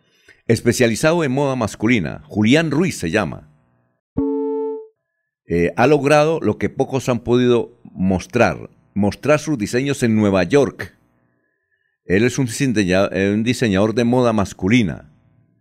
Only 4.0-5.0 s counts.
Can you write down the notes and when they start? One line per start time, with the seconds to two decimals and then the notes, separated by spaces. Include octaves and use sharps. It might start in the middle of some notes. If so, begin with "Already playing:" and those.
4.18 C#4 A4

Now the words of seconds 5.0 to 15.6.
Eh, ha logrado lo que pocos han podido mostrar, mostrar sus diseños en Nueva York. Él es un diseñador, de moda masculina.